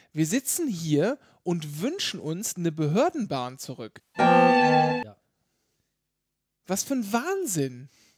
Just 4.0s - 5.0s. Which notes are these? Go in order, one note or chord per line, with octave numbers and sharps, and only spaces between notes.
F3 A#3 B3 G5 A5
D#3 G#5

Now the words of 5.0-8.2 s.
Ja. Was für ein Wahnsinn.